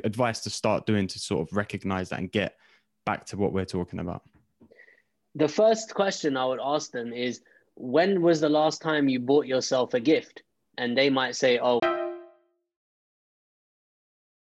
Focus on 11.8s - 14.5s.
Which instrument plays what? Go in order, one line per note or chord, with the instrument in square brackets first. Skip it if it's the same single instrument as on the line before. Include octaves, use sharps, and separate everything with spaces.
[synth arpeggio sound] F4 D#5 E5 G5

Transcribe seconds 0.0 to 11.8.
advice to start doing to sort of recognize that and get back to what we're talking about? The first question I would ask them is, when was the last time you bought yourself a gift? And they might say, "Oh,